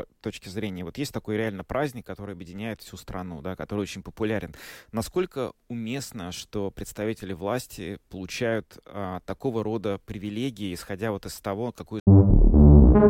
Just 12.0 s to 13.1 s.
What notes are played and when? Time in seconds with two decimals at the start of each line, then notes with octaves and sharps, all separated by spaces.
12.07 G2
12.29 D1
12.53 D2
12.81 B1
12.95 G#3